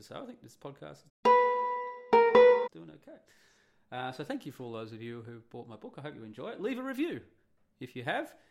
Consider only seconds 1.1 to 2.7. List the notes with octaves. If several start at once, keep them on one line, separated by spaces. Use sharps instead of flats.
B4
A#4
B4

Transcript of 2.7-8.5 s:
doing okay. Uh, so thank you for all those of you who bought my book. I hope you enjoy it. Leave a review if you have.